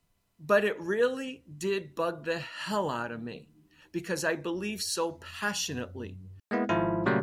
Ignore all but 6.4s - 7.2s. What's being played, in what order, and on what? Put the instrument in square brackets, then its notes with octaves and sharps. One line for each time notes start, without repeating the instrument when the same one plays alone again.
[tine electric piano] G#3 A#3 B3 E4
G#1 G#2 F3 E4 F4
A#2 C#3 F#3 G3 A3 A#3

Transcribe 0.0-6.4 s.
But it really did bug the hell out of me because I believe so passionately